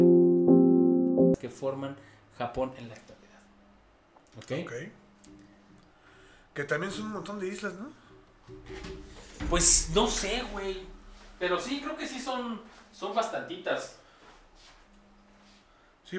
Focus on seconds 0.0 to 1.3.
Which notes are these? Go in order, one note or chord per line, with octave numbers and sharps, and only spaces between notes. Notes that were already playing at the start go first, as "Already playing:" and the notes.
Already playing: F3 C4 G4 C5
F3 C4 G4 C5
F3 C4 G4 C5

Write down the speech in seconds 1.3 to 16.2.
que forman Japón en la actualidad. ¿Ok? Ok. Que también son un montón de islas, ¿no? Pues no sé, güey. Pero sí, creo que sí son, son bastantitas. Sí,